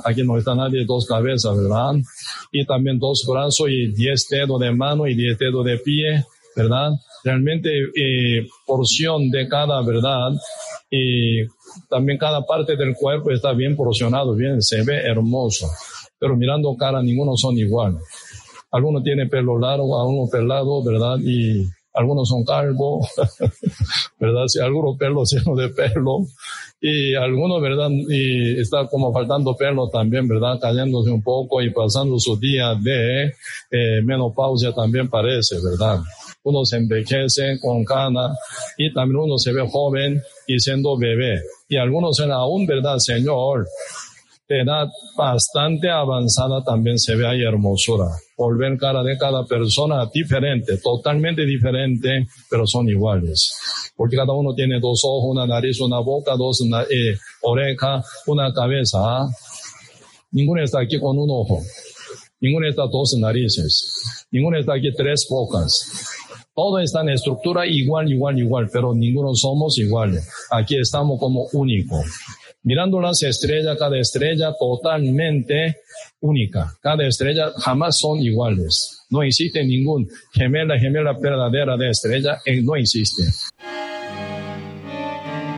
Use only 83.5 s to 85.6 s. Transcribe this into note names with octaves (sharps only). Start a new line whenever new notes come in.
D4 F4 D#5 G#5
G2 D#3 G#3
C#4 D4 D#5
D3 D#3 A#3 D4